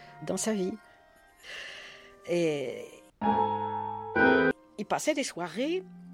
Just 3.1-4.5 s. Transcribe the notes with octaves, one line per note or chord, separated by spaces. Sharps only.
G#2 A4 G#5 A#5
E2 E3 A3 C4 G#4 A#4 B4 G5